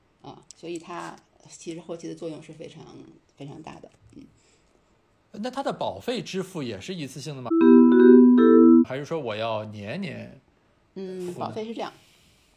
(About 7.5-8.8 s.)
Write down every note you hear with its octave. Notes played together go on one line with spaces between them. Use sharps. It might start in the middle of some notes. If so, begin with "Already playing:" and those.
Already playing: E4
B3 G4
F#4
B3 G4
E4 G4 A4